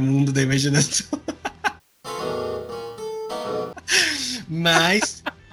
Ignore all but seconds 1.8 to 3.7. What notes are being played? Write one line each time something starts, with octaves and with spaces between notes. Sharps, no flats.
C4 C#4 F4 A4 B4 C#5
E2 A2 D#3 F#3 C#4 D4
A#2 C#4
A4
A#3 B3 C#4 D#4 E4
B1 F2 G#2 B2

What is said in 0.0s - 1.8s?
Mundo da imaginação.